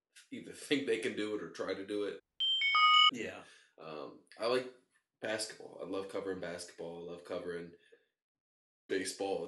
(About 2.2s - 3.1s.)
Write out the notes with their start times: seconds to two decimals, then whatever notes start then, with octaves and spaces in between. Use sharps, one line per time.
2.40 G7
2.61 C#7
2.75 D#6
2.94 F#7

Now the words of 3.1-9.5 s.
Yeah, um, I like basketball. I love covering basketball. I love covering baseball.